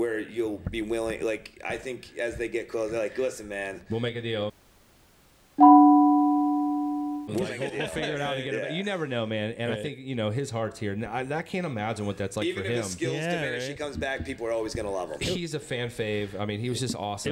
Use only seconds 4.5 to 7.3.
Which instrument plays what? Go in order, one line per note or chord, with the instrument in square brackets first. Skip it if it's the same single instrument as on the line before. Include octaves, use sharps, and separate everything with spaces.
[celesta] D4 F#5 B5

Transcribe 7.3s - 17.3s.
We'll, make a deal. we'll figure it out and get it. Yeah. back. You never know, man. And I think you know his heart's here. I, I can't imagine what that's like Even for if him. his skills Yeah, diminish, he comes back. People are always going to love him. He's a fan fave. I mean, he was just awesome.